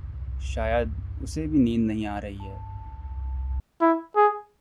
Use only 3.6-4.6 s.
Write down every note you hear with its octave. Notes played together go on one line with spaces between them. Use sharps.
E4
G#4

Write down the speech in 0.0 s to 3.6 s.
शायद उसे भी नींद नहीं आ रही है।